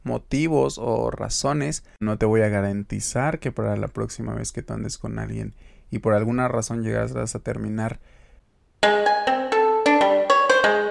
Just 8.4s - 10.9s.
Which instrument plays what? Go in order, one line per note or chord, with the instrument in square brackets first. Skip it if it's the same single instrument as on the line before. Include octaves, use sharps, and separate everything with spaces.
[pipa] G#3
G#5
C4
A4
D4
G3
C#5
C5
G#3